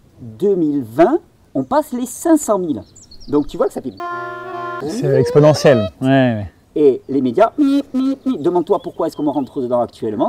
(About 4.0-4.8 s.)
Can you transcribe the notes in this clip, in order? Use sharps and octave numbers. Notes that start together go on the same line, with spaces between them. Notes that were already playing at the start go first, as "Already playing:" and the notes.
Already playing: F4
B2
F#4
B2 F4